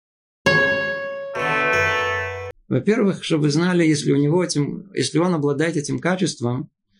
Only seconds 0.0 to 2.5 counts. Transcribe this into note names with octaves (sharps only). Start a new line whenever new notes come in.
C#5
B2 D3 A3
F#2 B4